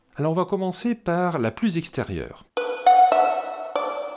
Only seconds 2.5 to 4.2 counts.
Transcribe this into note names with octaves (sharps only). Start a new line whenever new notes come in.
B4
F#5
E5
D5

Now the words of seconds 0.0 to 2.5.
Alors on va commencer par la plus extérieure,